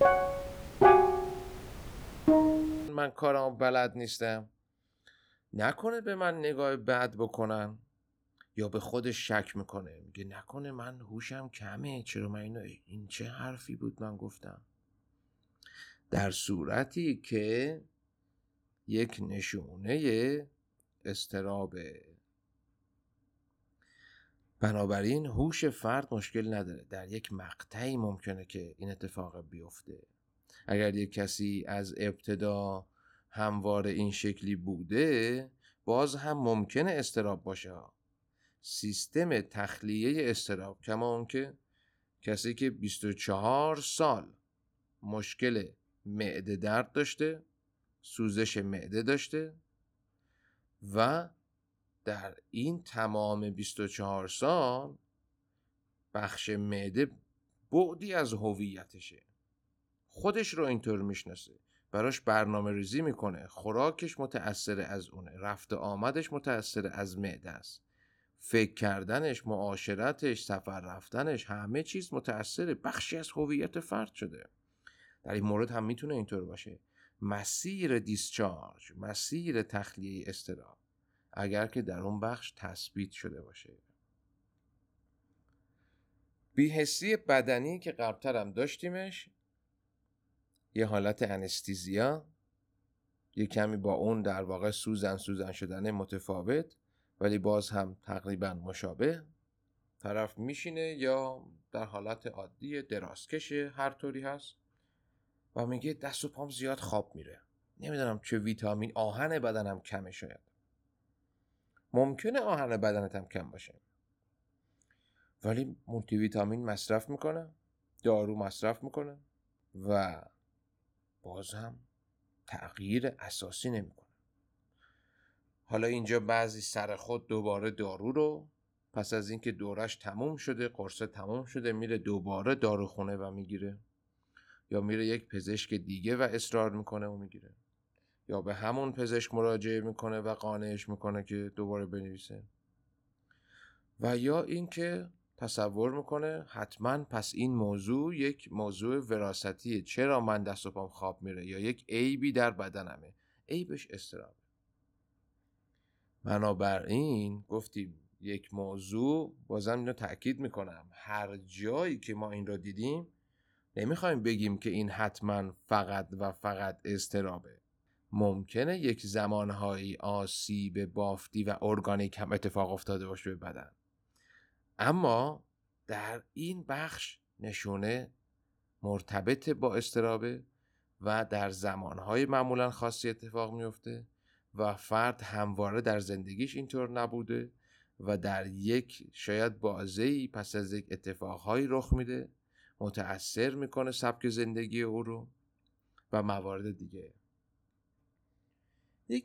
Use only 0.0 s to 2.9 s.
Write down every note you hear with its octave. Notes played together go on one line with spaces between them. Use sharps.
C#5 F#5
F#4 G4 F5 F#5 G#5 D6
D#4